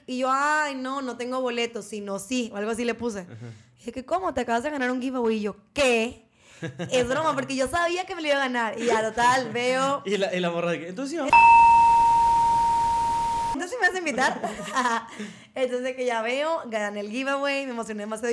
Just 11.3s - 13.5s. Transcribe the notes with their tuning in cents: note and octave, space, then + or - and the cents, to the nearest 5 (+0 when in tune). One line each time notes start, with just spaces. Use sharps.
A#5 -5